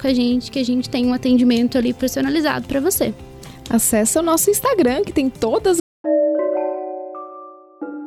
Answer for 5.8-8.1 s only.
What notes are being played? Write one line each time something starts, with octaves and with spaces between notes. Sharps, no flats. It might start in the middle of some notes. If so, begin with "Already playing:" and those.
D#4 D5 E5
F#4 C#5
C#5 F#5 A5
D6
D4 B4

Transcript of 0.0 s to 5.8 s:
a gente, que a gente tem um atendimento ali personalizado para você. Acesse o nosso Instagram, que tem todas